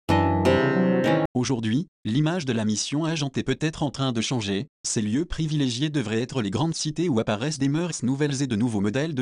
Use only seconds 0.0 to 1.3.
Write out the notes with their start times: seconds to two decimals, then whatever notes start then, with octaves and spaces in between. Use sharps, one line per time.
0.09 F#2 E3 D4 D#5
0.45 C3 G3
0.59 C#3
0.76 F#3
1.04 A2 D#3 E3 C#4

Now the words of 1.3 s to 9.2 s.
Aujourd'hui, l'image de la mission agente est peut-être en train de changer, ces lieux privilégiés devraient être les grandes cités où apparaissent des mœurs nouvelles et de nouveaux modèles de